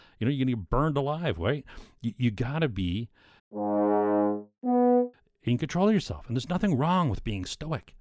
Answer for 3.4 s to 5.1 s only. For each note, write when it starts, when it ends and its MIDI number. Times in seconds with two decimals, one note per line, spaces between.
3.54 4.35 44
4.64 5.00 59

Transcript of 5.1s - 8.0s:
in control of yourself. And there's nothing wrong with being stoic.